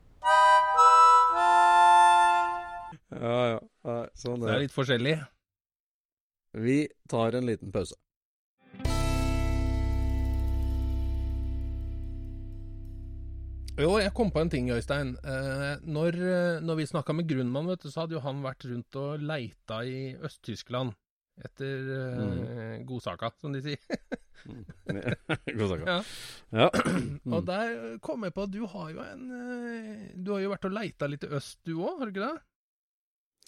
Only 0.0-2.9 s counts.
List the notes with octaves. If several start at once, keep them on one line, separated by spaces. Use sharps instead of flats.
D#5 G5 B5
B4 E6
F4 A5